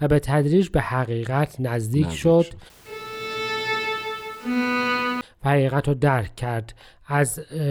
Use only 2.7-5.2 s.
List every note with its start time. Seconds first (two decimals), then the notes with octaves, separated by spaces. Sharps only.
2.90 A4
4.44 B3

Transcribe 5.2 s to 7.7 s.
و حقیقت رو درک کرد از